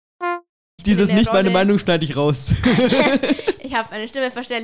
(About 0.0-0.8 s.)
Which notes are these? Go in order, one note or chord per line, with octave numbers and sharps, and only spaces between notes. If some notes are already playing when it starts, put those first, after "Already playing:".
F4